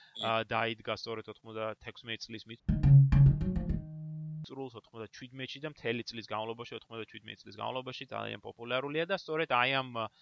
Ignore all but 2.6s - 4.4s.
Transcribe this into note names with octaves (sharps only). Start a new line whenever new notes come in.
D#3
C#3
C#3
D#3
F#3
F3
D#3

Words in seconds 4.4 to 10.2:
მიწურულს 97-ში და მთელი წლის განმავლობაში 97 წლის განმავლობაში ძალიან პოპულარულია და სწორედ აი ამ